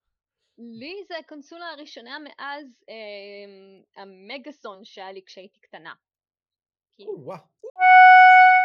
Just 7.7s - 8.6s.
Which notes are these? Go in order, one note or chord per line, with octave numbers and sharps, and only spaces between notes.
F#5